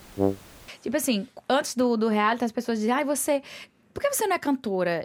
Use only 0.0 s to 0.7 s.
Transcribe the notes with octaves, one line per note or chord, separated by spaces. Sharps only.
G2